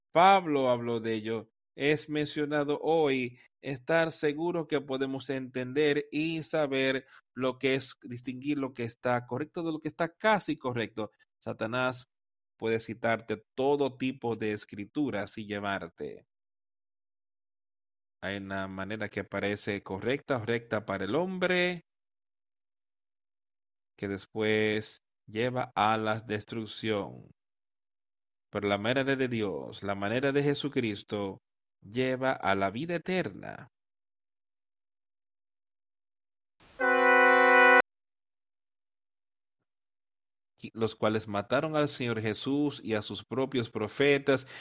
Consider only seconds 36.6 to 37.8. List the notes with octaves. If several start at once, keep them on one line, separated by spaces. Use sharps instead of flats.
C4 F#4 B4